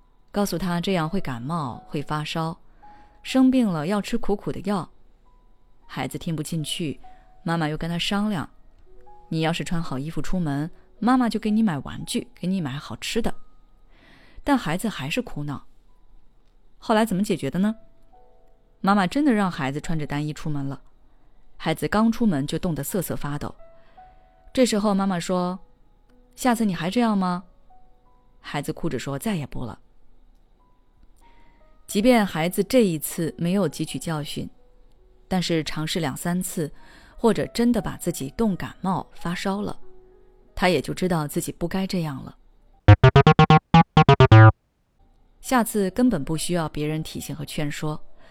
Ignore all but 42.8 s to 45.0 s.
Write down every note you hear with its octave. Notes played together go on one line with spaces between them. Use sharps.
G#2
C3
C#3
D#3
D#3
D#3
E3
D#3
C#3
C3
A2